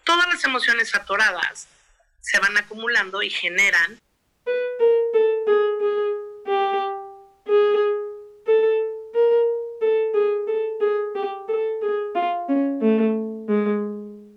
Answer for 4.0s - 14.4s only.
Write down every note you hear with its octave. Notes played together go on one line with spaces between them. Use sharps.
B4
A#4
A4
G#4
G#4
G4
G#4
A4
A#4
A4
G#4
A4
G#4
G4
A4
G#4
F4
C#4
A3
G#3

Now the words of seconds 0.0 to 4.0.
Todas las emociones atoradas se van acumulando y generan